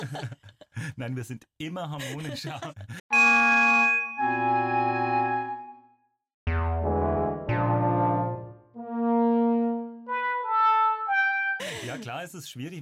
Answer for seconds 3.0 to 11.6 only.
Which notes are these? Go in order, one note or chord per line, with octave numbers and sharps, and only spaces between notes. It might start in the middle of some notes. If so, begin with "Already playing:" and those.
A#3 G#5 C#6 D#7
A#2 B3 C4 F#4 G#5
E2
D2 E3 G#3
C#2 A#2 F3 D4
A#3
B4
A4
G5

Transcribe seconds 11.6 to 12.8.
ja, klar, es ist schwierig.